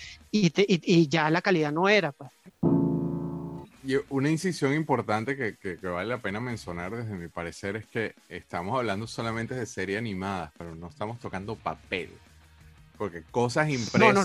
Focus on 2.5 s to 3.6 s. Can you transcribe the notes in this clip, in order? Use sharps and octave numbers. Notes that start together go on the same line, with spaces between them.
E2 C#3 F3 A3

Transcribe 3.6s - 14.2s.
Y una incisión importante que, que- que vale la pena mencionar desde mi parecer es que estamos hablando solamente de series animadas, pero no estamos tocando papel. Porque cosas impresas...